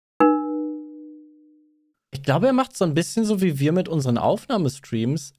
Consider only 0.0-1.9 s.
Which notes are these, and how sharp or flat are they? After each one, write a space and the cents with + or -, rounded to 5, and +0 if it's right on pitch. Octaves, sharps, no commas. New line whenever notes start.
D#4 -45 B4 -40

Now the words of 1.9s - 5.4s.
Ich glaube, er macht so ein bisschen so wie wir mit unseren Aufnahmestreams.